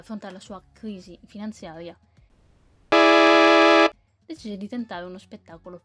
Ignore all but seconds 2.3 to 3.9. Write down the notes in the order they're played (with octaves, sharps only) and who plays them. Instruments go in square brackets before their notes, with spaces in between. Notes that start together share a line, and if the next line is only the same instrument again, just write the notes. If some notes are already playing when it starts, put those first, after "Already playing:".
[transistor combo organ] E4 G#4 D5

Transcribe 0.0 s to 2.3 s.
fronte alla sua crisi finanziaria,